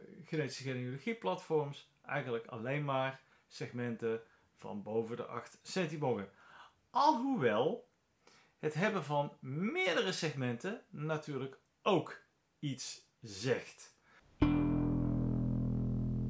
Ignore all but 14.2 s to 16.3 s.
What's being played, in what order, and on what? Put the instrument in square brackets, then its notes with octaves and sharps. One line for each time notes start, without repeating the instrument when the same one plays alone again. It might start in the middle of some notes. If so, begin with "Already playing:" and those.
[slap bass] E1 D4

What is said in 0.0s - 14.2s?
genetische genealogie platforms eigenlijk alleen maar segmenten van boven de 8 centimorgen. Alhoewel het hebben van meerdere segmenten natuurlijk ook iets zegt.